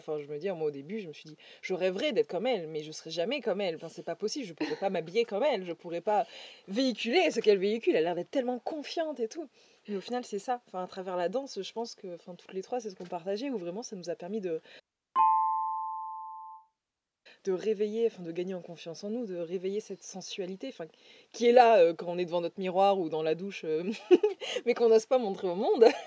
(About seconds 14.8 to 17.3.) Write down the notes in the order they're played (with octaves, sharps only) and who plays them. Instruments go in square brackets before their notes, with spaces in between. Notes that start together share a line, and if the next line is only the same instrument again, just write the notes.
[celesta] A5 C6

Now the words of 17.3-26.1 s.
de réveiller, enfin, de gagner en confiance en nous, de réveiller cette sensualité, enfin, qui est là euh, quand on est devant notre miroir ou dans la douche, euh, mais qu'on n'ose pas montrer au monde,